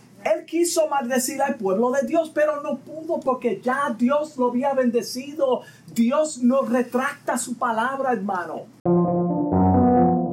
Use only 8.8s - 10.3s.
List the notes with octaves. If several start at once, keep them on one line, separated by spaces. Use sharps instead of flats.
F3
F3
D4
F#2
B3
F3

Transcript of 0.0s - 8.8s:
Él quiso maldecir al pueblo de Dios, pero no pudo porque ya Dios lo había bendecido. Dios no retracta su palabra, hermano.